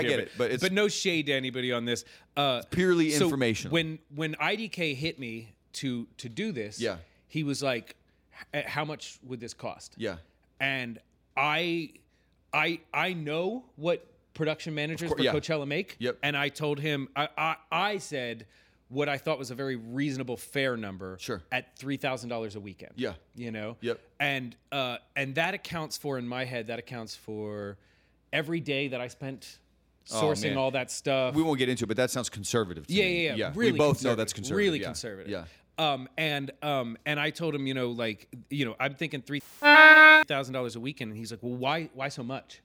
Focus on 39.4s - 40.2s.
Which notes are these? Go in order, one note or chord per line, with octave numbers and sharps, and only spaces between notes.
D4
D#4
D#4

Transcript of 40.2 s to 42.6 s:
thousand dollars a weekend, and he's like, well, why, why so much?